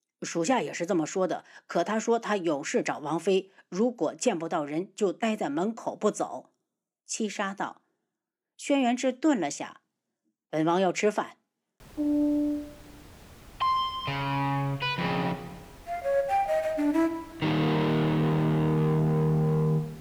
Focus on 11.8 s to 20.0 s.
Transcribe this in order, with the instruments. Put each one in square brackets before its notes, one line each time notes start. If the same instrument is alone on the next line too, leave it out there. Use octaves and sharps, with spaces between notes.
[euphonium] D4
[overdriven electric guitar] C6
C#3
B4
F2 C#3
[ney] F5
C#5
G5
D#5
D#5
D4
E4
[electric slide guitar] D#3 G3 A#3